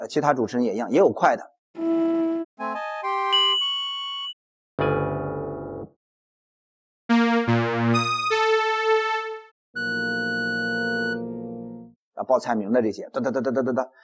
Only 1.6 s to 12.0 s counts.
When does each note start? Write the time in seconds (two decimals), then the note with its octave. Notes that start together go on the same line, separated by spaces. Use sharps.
1.78 E4
2.60 A3 C4 G#5
2.74 D#5 G#5 A5
3.03 G4 G5 C6
3.33 F#7
3.61 C#6
4.79 G1 D2 C#3 D5 G#5
7.09 A#3
7.47 A#2
7.93 D#6
8.30 A4
9.76 B1 F3 A#3 F#6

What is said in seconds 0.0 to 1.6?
其他主持人也一样，也有快的